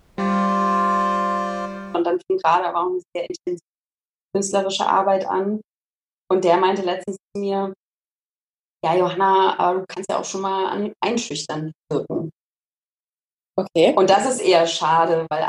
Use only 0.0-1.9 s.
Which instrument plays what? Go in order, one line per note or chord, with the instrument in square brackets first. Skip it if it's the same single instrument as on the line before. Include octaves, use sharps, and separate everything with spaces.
[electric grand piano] G3 [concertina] F4 C5 D5